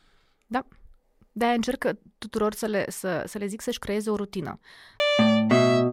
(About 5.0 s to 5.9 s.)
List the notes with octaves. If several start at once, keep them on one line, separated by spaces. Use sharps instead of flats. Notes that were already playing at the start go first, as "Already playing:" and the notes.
Already playing: D5
A2
B2 E5